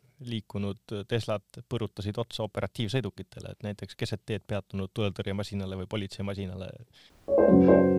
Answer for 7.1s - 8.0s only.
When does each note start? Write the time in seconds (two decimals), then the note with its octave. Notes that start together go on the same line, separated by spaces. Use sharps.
7.28 C#5
7.38 C5
7.48 F#2 C#3 F#3 B4
7.68 C5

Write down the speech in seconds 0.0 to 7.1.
liikunud Teslad põrutasid otsa operatiivsõidukitele, et näiteks keset teed peatunud tuletõrjemasinale või politseimasinale